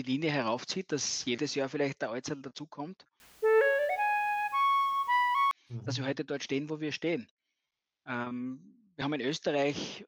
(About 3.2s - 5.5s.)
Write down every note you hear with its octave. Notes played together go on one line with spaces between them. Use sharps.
A4
C#5
D5
F#5
G#5
C#6
B5
C#6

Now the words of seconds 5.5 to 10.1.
mhm. dass wir heute dort stehen, wo wir stehen. Ähm, wir haben in Österreich,